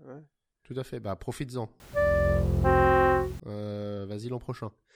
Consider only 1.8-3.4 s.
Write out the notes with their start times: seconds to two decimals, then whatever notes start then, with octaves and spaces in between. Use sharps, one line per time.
1.96 F1 C2 D5
2.65 C4 F#4